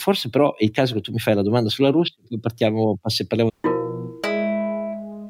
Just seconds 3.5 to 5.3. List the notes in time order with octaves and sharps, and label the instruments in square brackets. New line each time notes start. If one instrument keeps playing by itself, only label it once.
[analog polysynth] B2 F3 [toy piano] E4 F4 A#4
[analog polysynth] G#3 [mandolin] E4 [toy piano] D5